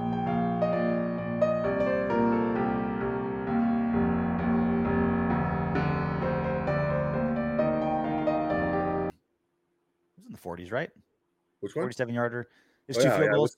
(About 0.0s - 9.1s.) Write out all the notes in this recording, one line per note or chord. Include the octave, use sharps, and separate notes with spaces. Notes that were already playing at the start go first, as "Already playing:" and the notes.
Already playing: A#1 G5
G5
A#1 F5
D#5
A#2 D5
A#2 D5
D#5
C2 D5
D5
C5
A#2 A#4
A4
C2 G4
C2
D#2
F1
D#2
F1
D2
D3
D2 C5
C5
D2 D5
C5
D#2 C5
D5
D#3 D#5
G5
D#3 F5
F5
D#5
F1 D5
G4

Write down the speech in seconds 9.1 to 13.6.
It was in the forties, right? which one? Forty-seven yarder. His Oh, two yeah, field yeah, it goals.